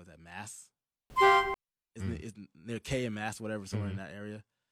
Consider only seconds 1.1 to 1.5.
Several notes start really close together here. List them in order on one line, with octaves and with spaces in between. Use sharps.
C6 G4 F5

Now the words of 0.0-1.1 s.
was at Mass.